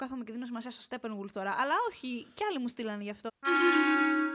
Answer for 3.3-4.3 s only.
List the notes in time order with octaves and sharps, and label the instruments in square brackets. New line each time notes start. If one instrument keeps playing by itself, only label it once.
[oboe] C#4 [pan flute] F4
[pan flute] D#4
F4
D#4
D#4
D#4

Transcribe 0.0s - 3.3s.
κάθομαι και δίνω σημασία στο Steppenwolf τώρα, αλλά όχι, κι άλλοι μου στείλανε γι' αυτό